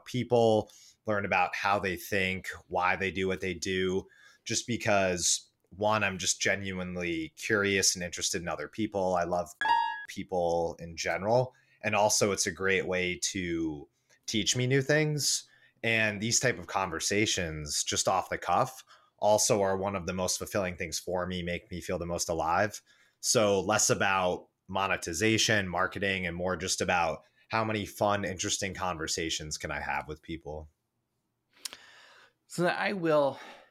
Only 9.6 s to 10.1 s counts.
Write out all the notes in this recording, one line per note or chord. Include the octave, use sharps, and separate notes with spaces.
A5 A#5 G#6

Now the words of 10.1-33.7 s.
people in general. And also, it's a great way to teach me new things And these type of conversations, just off the cuff, also are one of the most fulfilling things for me, make me feel the most alive. So less about monetization, marketing, and more just about how many fun, interesting conversations can I have with people. So I will